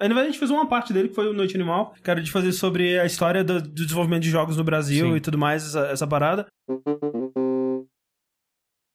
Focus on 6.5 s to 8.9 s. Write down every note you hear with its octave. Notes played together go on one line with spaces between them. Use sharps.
C3
D3
D3
A#2
C3
C3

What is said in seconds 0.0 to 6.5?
Na verdade, a gente fez uma parte dele, que foi o Noite Animal, que era de fazer sobre a história do, do desenvolvimento de jogos no Brasil Sim. e tudo mais, essa, essa parada.